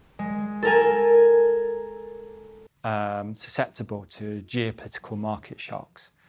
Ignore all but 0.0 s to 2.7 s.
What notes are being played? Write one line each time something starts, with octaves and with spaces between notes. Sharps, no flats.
G#3
A4 A#4 G#5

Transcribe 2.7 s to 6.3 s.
um, susceptible to geopolitical market shocks.